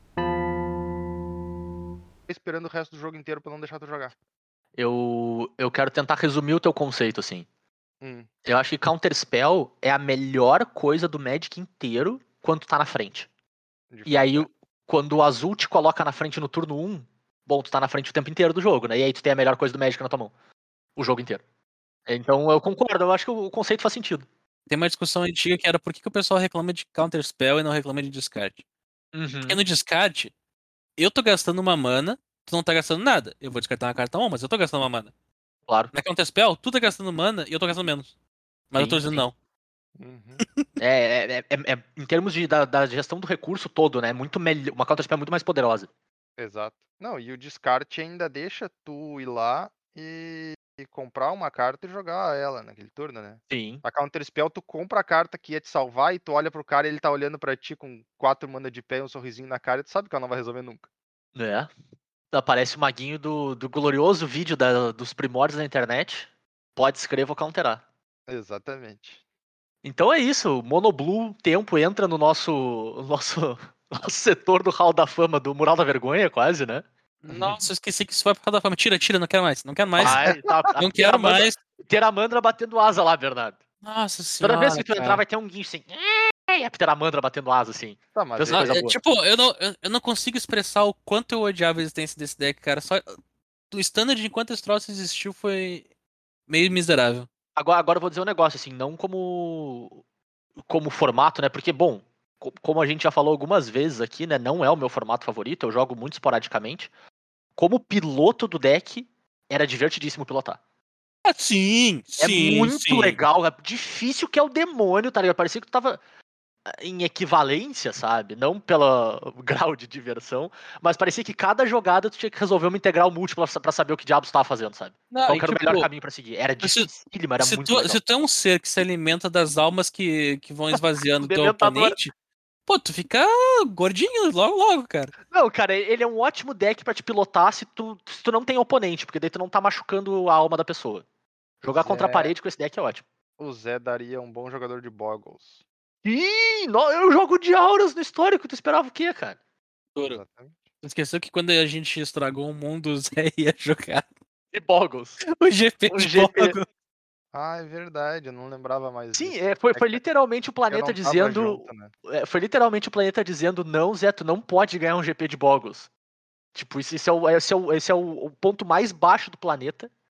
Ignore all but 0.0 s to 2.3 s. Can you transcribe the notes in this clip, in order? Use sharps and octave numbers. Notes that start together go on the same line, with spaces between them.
E2 F3 A5 B5 B6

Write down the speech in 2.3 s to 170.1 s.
esperando o resto do jogo inteiro pra não deixar tu jogar. Eu, eu quero tentar resumir o teu conceito, assim. Hum, Eu acho que Counter Spell é a melhor coisa do Magic inteiro quando tu tá na frente. de E aí, o- quando o azul te coloca na frente no turno 1, bom, tu tá na frente o tempo inteiro do jogo, né? E aí tu tem a melhor coisa do Magic na tua mão. O jogo inteiro. Então eu concordo, eu acho que o conceito faz sentido. Tem uma discussão antiga que era por que, que o pessoal reclama de counter spell e não reclama de descarte. Uhum. Porque no descarte, eu tô gastando uma mana, tu não tá gastando nada. Eu vou descartar uma carta 1, mas eu tô gastando uma mana. Claro. Na counter spell, tu tá gastando mana e eu tô gastando menos. Mas eu tô Sim, dizendo sim. não. Uhum. É, é, é- é- é- em termos de, da, da gestão do recurso todo, né? é Muito melhor. Uma Counter Spell é muito mais poderosa. Exato. Não, e o descarte ainda deixa tu ir lá e que comprar uma carta e jogar ela naquele turno, né? Sim. A Counter Spell, tu compra a carta que ia te salvar e tu olha pro cara e ele tá olhando pra ti com quatro mana de pé e um sorrisinho na cara e tu sabe que ela não vai resolver nunca. É. Aparece o maguinho do, do glorioso vídeo da- dos primórdios da internet. Pode escrever, vou counterar. Exatamente. Então é isso. O Monoblue Tempo entra no nosso, no nosso, nosso setor do Hall da Fama, do Mural da Vergonha, quase, né? Nossa, eu esqueci que isso vai pro Hall da Fama. Tira, tira, não quero mais. Não quero mais. Vai, tá, não quero mais. Pteramandra batendo asa lá, Bernardo. Nossa senhora. Toda vez que tu cara. entrar vai ter um guincho assim. "É", E a Pteramandra batendo asa assim. Tá, mas coisa é, boa. tipo, eu não, eu, eu não consigo expressar o quanto eu odiava a existência desse deck, cara. Só o standard enquanto esse troço existiu foi meio miserável. Agora, agora eu vou dizer um negócio, assim, não como como formato, né? Porque, bom, co- como a gente já falou algumas vezes aqui, né? Não é o meu formato favorito, eu jogo muito esporadicamente. Como piloto do deck, era divertidíssimo pilotar. Ah, sim, É sim. muito sim. legal, é difícil que é o demônio, tá ligado? Parecia que tu tava em equivalência, sabe? Não pelo grau de diversão, mas parecia que cada jogada tu tinha que resolver uma integral múltipla pra pra saber o que diabos tu tava fazendo, sabe? Não, Qual que era o tipo, melhor caminho pra seguir? Era difícil, mas era se, muito tu, legal. se tu é um ser que se alimenta das almas que, que vão esvaziando teu Dementador. oponente, pô, tu fica gordinho logo, logo, cara. Não, cara, ele é um ótimo deck pra te pilotar se tu, se tu não tem oponente, porque daí tu não tá machucando a alma da pessoa. Jogar contra a parede com esse deck é ótimo. O Zé daria um bom jogador de Boggles. Ih, no- eu jogo de auras no histórico, tu esperava o quê, cara? Exatamente. Tu esqueceu que quando a gente estragou o mundo, o Zé ia jogar De Boggles. o GP O de GP. Bogo. Ah, é verdade, eu não lembrava mais Sim, disso. é, foi, É foi literalmente o planeta dizendo. junto, né? é, foi literalmente o planeta dizendo, não, Zé, tu não pode ganhar um GP de Boggles. Tipo, isso, isso é, o, esse é, o, esse é o, o ponto mais baixo do planeta.